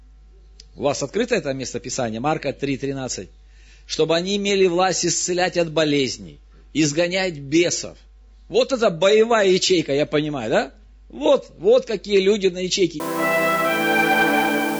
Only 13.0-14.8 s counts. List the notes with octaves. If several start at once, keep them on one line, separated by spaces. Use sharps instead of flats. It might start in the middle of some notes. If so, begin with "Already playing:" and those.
Already playing: E3 G3 C4
E5
E3 A3 D4 G5